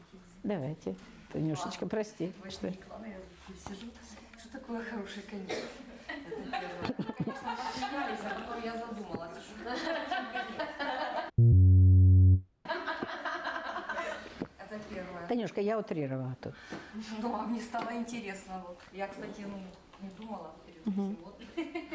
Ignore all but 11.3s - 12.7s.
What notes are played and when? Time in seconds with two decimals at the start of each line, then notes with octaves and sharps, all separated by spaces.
11.38 A#2
11.52 F#2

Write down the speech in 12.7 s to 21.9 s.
Это первое. Танюшка, я утрировала тут. Ну, а мне стало интересно. Вот. Я, кстати, ну, не думала перед этим. Вот.